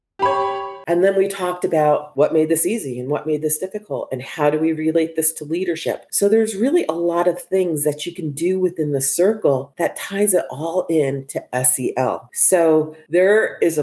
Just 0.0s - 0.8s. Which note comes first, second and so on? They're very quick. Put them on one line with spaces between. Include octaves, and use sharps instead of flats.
G4 B5 C#5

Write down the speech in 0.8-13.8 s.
And then we talked about what made this easy and what made this difficult and how do we relate this to leadership. So there's really a lot of things that you can do within the circle that ties it all in to SEL. So there is a